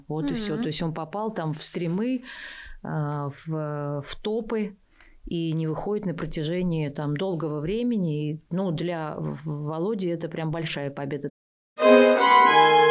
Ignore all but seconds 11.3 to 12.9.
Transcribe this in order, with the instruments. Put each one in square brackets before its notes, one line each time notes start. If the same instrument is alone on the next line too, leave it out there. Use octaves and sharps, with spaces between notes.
[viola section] B3 C4 G#4 C5 D#5
C#4 G4 B4 F#5 B5 C6
D#3 A4 G#5 C6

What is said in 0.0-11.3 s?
Вот mm-hmm. и все. То есть он попал там в стримы, а, в, в топы и не выходит на протяжении там долгого времени. И, ну, для Володи это прям большая победа.